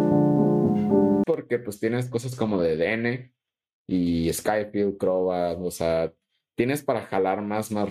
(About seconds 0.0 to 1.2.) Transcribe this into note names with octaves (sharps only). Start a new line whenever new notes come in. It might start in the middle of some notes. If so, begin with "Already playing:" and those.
Already playing: D3 F3 G#3 D4
D3
F3 G#3 D4
G#2
G3 D4 G4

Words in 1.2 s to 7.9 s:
porque pues tienes cosas como de DN y Skyfield, Crobat, o sea, tienes para jalar más, más